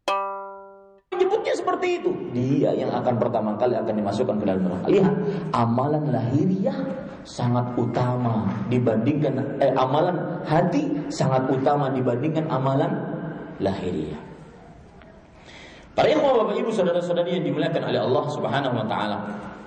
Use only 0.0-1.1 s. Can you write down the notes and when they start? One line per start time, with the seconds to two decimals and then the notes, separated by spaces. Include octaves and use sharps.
0.08 G3